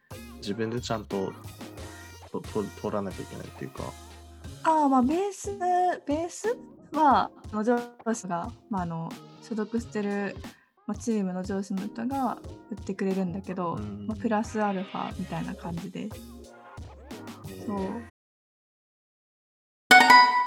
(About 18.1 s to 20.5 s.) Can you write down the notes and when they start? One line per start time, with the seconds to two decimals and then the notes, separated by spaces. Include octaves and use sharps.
19.91 F#5
20.00 A#5
20.10 B5